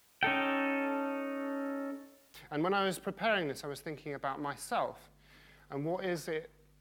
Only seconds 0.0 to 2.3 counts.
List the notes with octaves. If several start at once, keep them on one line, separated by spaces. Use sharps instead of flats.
C#4 D#4 A4 G5